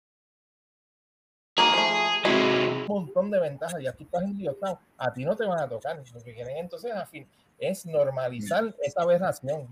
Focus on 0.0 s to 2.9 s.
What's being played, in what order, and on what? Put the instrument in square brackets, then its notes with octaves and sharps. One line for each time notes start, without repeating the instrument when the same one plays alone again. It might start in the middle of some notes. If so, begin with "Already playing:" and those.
[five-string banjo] D#3 A#3 F#4 [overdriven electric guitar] G#4
[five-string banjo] F3 A3
[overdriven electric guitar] C3 F#3 [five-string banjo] G#3 E4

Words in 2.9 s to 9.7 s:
montón de ventajas, ya tú estás endiosado. A ti no te van a tocar. Lo que quieren entonces a fin, es normalizar esa aberración